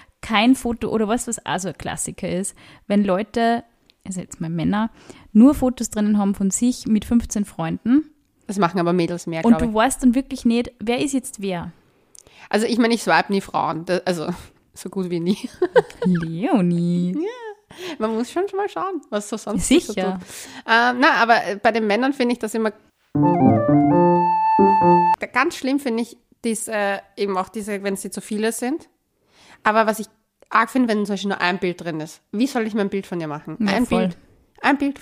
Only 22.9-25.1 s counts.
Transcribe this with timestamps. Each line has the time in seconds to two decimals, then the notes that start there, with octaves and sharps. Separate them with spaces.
23.15 D3
23.23 F3 A5
23.35 F5
23.40 C3 G5
23.45 A2
23.50 F5
23.56 D5
23.68 D3
23.73 F5
23.83 D3
23.90 F3 A5
24.59 G3
24.81 F3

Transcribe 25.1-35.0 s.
ganz schlimm, finde ich, dies, äh, eben auch diese, wenn sie zu viele sind. Aber was ich arg finde, wenn zum Beispiel nur ein Bild drin ist. Wie soll ich mir ein Bild von dir machen? Ja, ein voll. Bild. Ein Bild.